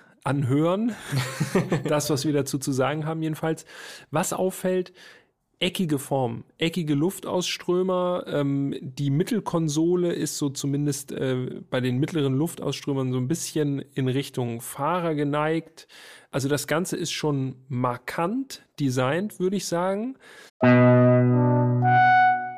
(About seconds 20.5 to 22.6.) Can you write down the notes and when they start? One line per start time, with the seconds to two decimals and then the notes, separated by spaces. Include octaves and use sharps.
20.63 B2 D#5
21.32 D4
21.84 F#5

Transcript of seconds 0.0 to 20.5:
anhören. das, was wir dazu zu sagen haben jedenfalls. Was auffällt, eckige Form, eckige Luftausströmer. Ähm, die Mittelkonsole ist so zumindest äh, bei den mittleren Luftausströmern so ein bisschen in Richtung Fahrer geneigt. Also das Ganze ist schon markant designt, würde ich sagen.